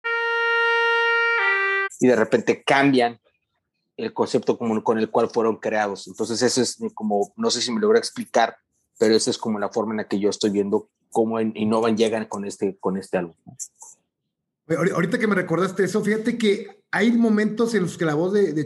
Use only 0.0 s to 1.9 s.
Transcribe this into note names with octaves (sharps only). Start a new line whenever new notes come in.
A#4
G4